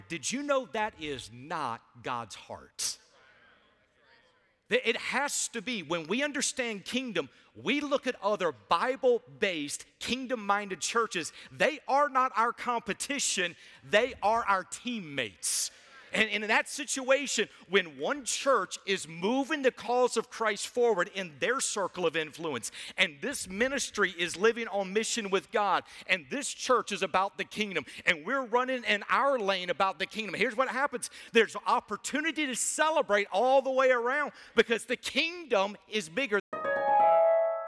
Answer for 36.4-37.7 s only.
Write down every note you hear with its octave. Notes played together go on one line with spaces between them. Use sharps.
D#5
C#5
G#5
A5
E5